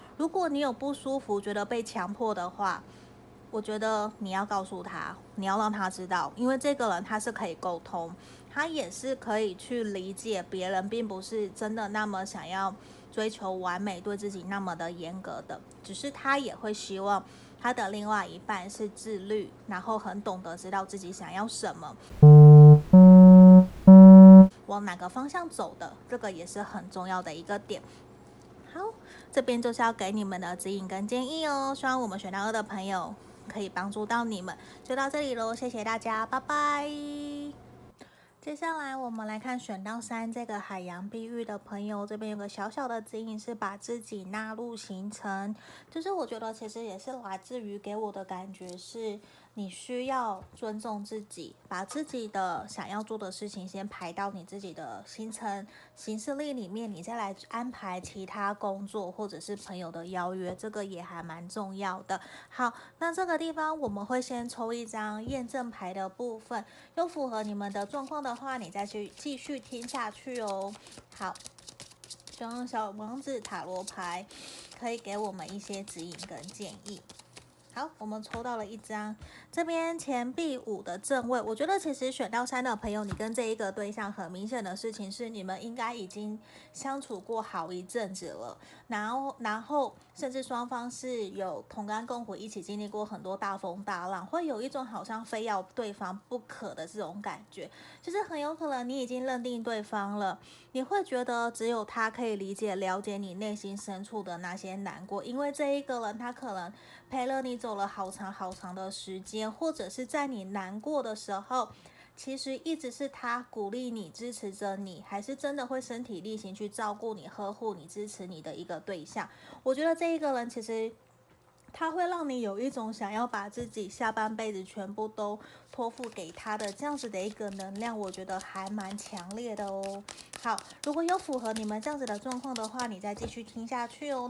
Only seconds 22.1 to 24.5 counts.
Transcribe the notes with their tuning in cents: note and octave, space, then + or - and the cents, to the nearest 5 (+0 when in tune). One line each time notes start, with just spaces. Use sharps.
D3 +25
F#3 +0
F#3 +45